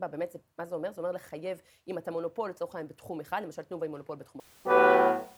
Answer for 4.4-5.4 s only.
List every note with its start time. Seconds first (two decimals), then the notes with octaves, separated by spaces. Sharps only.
4.65 A2 F#3 B3 G4 B4